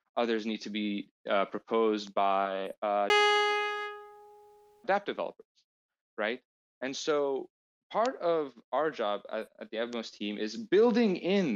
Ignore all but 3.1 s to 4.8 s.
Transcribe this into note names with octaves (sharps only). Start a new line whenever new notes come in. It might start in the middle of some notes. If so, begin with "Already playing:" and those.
Already playing: G#4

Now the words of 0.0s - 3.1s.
others need to be uh, proposed by uh,